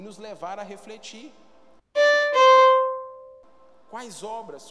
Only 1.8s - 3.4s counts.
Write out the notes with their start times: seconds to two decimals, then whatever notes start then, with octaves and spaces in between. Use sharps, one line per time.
1.96 D5
2.34 C5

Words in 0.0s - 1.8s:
nos levar a refletir.